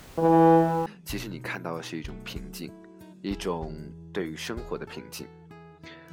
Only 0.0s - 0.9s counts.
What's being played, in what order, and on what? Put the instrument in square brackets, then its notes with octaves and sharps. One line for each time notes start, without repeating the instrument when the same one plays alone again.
[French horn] E3